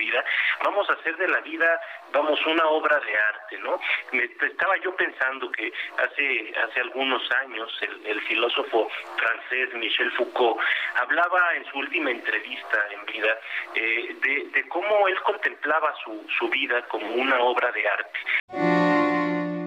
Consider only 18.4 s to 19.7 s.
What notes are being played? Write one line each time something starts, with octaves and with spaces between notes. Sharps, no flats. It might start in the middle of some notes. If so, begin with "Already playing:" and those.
F3 D4 F#4